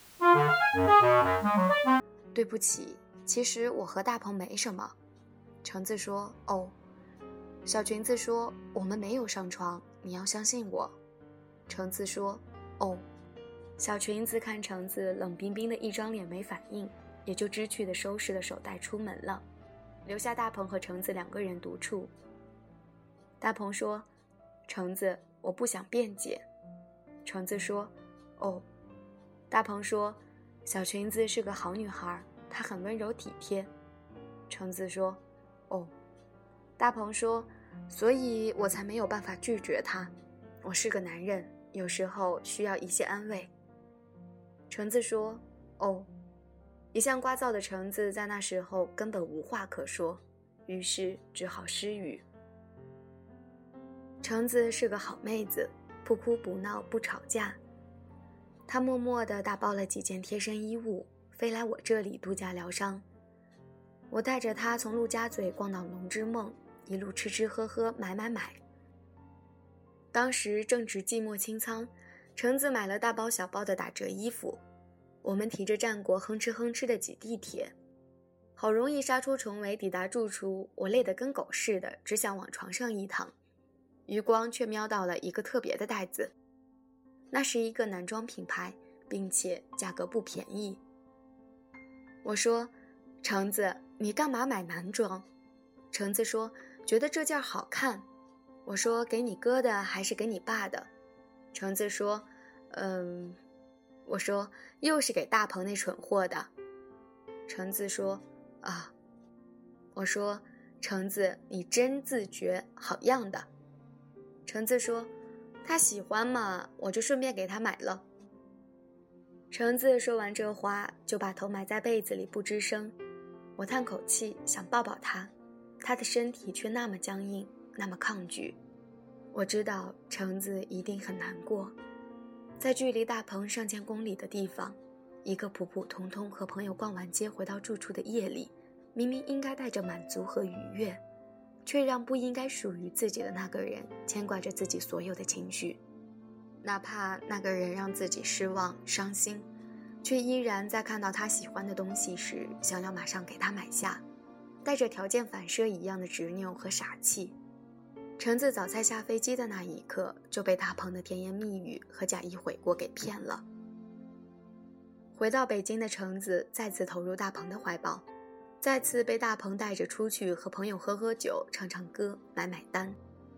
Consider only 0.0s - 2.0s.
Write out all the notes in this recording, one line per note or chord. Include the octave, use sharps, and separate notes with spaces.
F4
D3
F5
G#5
F#2
G#4
B2
F#2
G#3
F#3
D5
C4